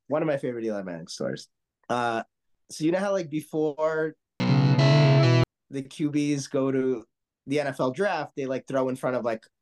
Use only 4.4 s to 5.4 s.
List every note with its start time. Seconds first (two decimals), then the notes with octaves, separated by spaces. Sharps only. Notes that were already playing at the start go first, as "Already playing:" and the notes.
Already playing: B2 F#3
4.49 C#3
4.78 C#3 E4
4.92 D3
5.04 C#3
5.23 B2 E3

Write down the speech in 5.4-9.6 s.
the QBs go to the NFL draft, they like throw in front of like